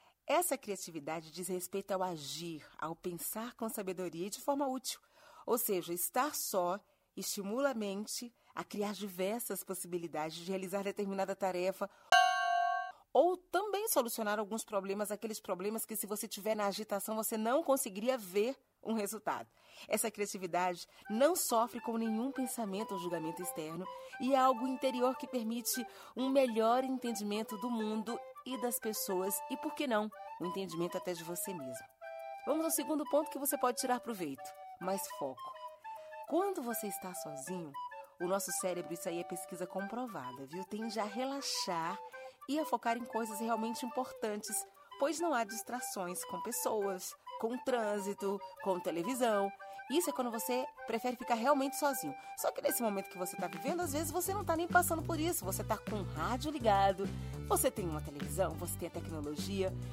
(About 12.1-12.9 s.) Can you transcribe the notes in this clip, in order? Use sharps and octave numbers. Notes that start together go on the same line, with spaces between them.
F5 F#5 C#6 G6